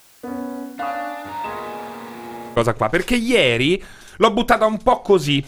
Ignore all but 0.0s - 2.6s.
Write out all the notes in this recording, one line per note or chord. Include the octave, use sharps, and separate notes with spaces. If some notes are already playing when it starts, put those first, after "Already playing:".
B3 C#4
C#4 D4 B4 F5 D#6
G2 D4 A#5
A#2 G#3 A#3 B3 G#5 E7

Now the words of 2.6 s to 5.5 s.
cosa qua, perché ieri... L'ho buttata un po' così.